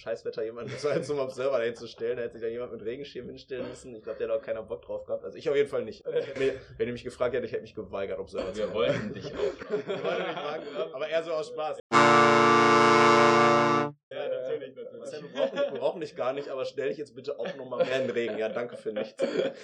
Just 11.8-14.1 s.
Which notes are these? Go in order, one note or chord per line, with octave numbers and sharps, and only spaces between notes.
A#2 D3